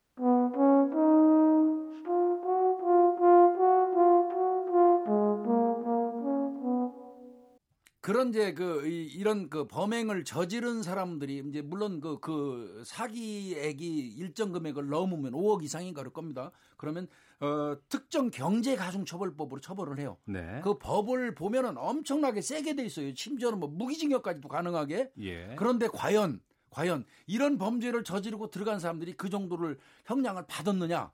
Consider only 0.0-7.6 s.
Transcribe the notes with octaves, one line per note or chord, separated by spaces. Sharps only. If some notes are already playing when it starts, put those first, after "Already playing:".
B3
C#4
D#4
F4
F#4
F4
F4
F#4
F4
F#4
F4
G#3
A#3
A#3
C#4
B3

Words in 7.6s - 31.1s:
그런 이제 그 이런 그 범행을 저지른 사람들이 이제 물론 그, 그 사기액이 일정 금액을 넘으면 5억 이상인 가를 겁니다. 그러면 어 특정 경제 가중 처벌법으로 처벌을 해요. 네. 그 법을 보면은 엄청나게 세게 돼 있어요. 심지어는 뭐 무기징역까지도 가능하게. 예. 그런데 과연 과연 이런 범죄를 저지르고 들어간 사람들이 그 정도를 형량을 받았느냐?